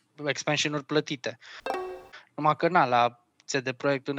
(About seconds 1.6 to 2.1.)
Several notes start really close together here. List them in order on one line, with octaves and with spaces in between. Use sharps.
C5 G5 F#4